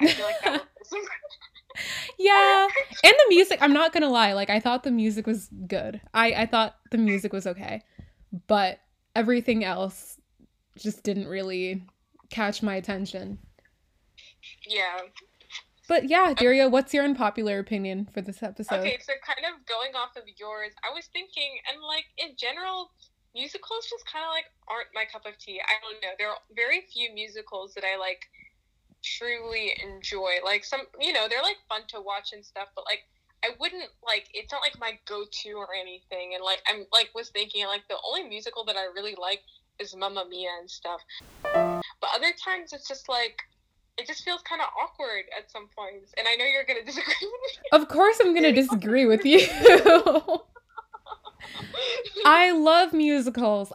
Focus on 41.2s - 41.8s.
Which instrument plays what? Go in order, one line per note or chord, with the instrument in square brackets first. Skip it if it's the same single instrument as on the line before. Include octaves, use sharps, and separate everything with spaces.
[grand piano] D5
F3 E5